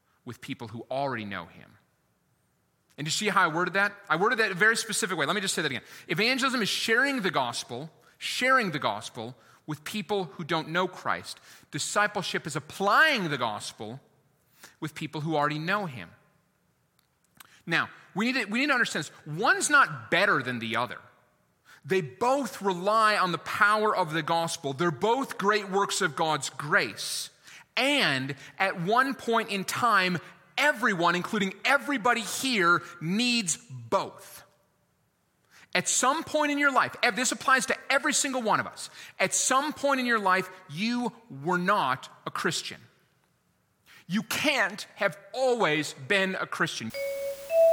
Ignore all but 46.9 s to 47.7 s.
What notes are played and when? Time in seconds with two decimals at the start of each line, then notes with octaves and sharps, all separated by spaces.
46.94 C#5
47.50 E5